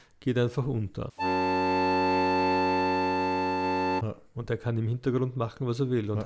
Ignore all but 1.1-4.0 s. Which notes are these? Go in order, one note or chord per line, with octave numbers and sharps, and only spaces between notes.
F#2 A5